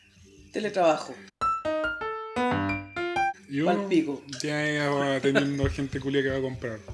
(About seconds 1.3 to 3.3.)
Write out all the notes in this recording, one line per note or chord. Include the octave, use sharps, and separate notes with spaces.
E6
D#4
F6
A4
B3
G2
D7
F4
G5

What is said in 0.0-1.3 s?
Teletrabajo.